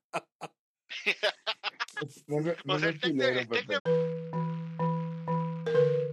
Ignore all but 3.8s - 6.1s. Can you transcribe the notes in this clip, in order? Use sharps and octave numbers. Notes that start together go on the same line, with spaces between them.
E3 B4
E3
E3
E3
A#4
D3 B4